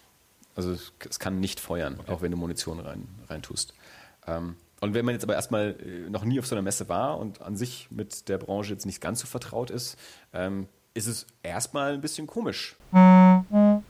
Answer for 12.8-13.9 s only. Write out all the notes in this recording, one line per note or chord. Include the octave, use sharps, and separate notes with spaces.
F#3
G#3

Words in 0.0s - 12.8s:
Also es, es kann nicht feuern, okay. auch wenn du Munition rein, rein tust. Ähm, und wenn man jetzt aber erstmal äh, noch nie auf so einer Messe war und an sich mit der Branche jetzt nicht ganz so vertraut ist, ähm, ist es erstmal ein bisschen komisch.